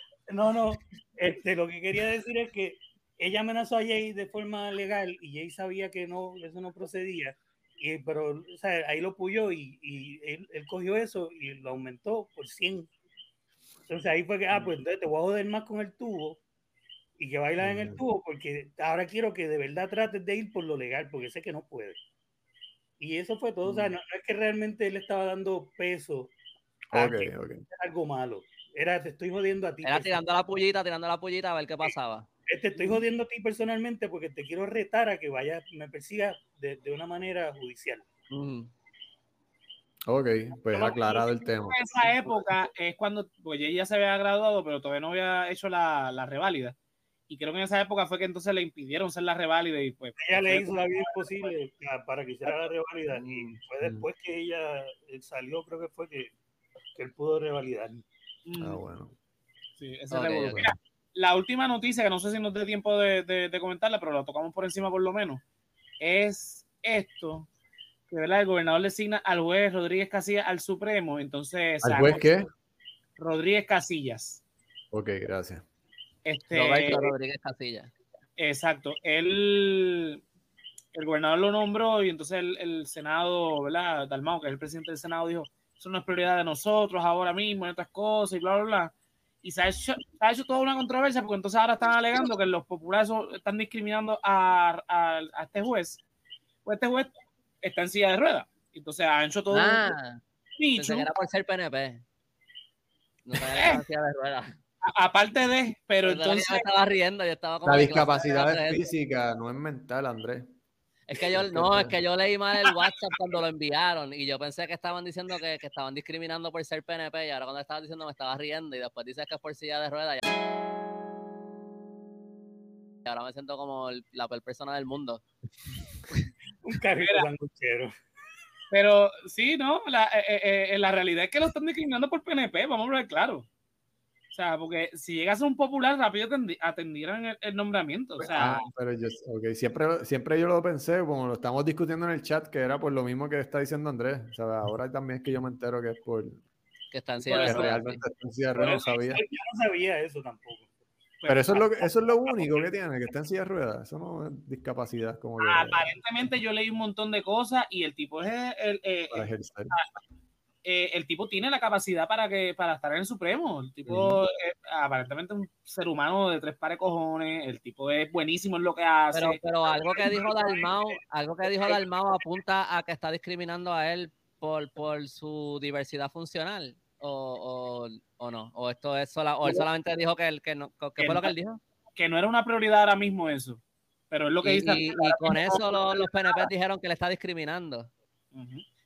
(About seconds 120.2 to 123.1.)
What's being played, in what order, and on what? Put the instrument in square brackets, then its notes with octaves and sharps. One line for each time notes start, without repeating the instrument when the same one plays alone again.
[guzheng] F#3 G#3 E4 G#5